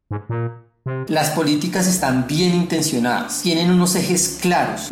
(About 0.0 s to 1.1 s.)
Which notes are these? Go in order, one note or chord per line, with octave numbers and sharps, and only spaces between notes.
G#2
A#2
C3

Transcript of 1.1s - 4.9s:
Las políticas están bien intencionadas, tienen unos ejes claros.